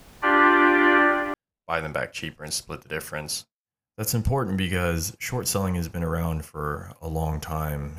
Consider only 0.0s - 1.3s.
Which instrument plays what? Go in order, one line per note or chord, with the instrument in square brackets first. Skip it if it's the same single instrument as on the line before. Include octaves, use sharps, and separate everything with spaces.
[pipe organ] D4 F4 G4 D5